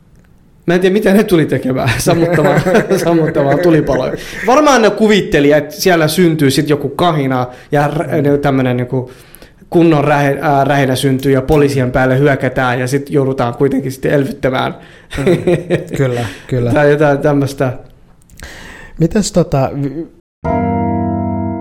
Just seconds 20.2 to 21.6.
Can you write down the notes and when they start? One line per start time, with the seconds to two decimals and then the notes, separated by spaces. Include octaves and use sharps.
20.44 E2 G2 E4 A#4 F5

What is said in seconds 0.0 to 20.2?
Mä en tiedä, mitä ne tuli tekemään, sammuttamaan, sammuttamaan tulipaloja. Varmaan ne kuvitteli, että siellä syntyy sitten joku kahina ja rä- tämmöinen niinku kunnon rähe, rähinä syntyy ja poliisien päälle hyökätään ja sitten joudutaan kuitenkin sitten elvyttämään. Mm. Kyllä, kyllä. Tai jotain tämmöistä. Mitäs tota,